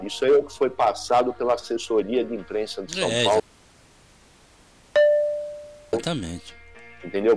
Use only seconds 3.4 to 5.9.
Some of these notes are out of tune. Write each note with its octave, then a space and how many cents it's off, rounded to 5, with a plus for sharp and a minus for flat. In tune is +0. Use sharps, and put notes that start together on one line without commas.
D5 +15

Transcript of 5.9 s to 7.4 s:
Exatamente. Entendeu?